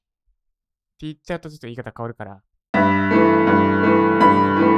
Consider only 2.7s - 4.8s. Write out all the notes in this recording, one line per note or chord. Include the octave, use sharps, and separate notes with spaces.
G2 E5
E3 A3
G2
E3 A3
G2 B5
E3 A3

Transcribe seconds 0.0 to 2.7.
って言っちゃうとちょっと言い方変わるから、